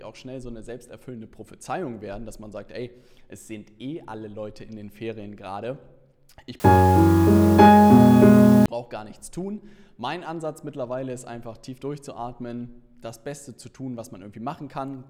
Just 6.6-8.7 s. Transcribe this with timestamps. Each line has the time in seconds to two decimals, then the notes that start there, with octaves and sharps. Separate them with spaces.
6.64 F#2 G#5
6.95 E3
7.27 G#3
7.59 G#3 G#5
7.90 B2
8.22 G#3